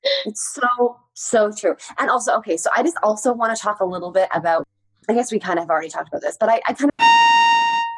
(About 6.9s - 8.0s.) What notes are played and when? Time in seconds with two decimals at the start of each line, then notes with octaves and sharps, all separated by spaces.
7.01 A#5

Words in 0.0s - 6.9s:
It's so so true. And also okay so i just also want to talk a little bit about I guess we kind of have already talked about this, but I, I kind of